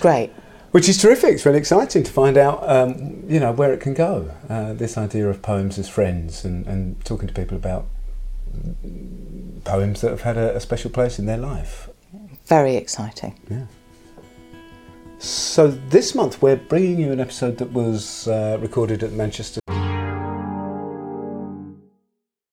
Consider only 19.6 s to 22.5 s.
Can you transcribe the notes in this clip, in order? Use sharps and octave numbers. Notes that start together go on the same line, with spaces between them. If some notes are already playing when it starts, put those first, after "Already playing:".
F#2 D3 G3 A#3 G#4